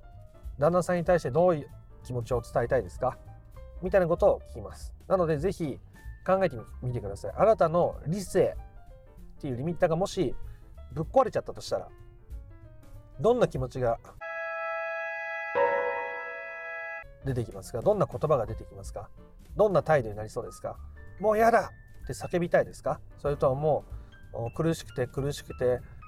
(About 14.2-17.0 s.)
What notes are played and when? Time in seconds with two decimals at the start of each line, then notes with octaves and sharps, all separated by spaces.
14.21 E5 G#5
15.55 B4 C#5 A#5